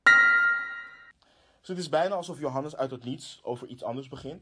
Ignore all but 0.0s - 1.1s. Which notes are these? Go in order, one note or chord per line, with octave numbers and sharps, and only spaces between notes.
F6 A#6 B6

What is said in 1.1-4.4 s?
Dus het is bijna alsof Johannes uit het niets over iets anders begint.